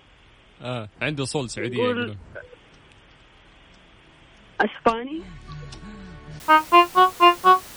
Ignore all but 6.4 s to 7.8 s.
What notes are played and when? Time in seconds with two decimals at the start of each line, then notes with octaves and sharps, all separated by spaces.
6.49 D#4
6.73 F4
6.96 F#4
7.21 F4
7.45 F#4